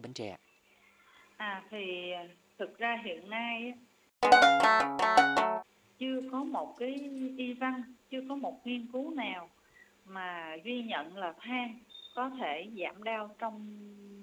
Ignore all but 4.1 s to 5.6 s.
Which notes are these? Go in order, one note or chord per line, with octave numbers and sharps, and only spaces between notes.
G#3 B3
F#5
C#3 F5
F#3 A3
C#3
F#3 A3
C#3 F#5
F#3 A3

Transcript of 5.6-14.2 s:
chưa có một cái y văn, chưa có một nghiên cứu nào mà ghi nhận là than có thể giảm đau trong